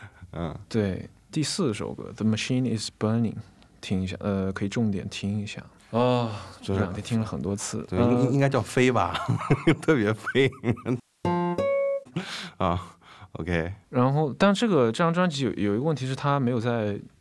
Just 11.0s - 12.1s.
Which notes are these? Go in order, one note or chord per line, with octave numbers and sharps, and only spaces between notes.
F3
C#5